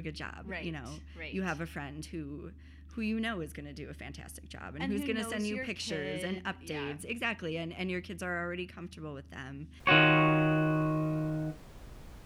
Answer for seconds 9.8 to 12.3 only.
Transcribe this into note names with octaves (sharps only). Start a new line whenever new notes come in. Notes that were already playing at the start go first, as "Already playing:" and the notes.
D#3 F4 F#4 C#5